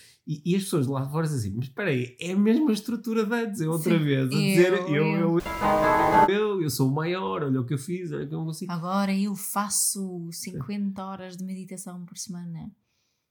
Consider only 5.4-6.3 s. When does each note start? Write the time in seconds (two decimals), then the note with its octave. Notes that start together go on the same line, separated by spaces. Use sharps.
5.45 E4 F5
5.61 D#3 G#3 B3
5.82 E4 F#4 G#4 A4
5.99 D#3 E3
6.11 G2 A3 D4 G#4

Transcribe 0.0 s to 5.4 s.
E, e as pessoas lá de fora dizem assim: Mas espera aí, é a mesma estrutura de antes, é outra Sim, vez. A dizer: eu, eu, eu, eu.